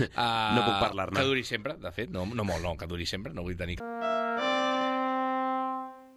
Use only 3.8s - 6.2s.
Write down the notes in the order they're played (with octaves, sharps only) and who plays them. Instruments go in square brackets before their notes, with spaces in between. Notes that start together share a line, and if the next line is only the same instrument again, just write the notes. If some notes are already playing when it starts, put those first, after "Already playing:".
Already playing: [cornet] A#3
[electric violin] E5
[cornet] C4 [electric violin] D5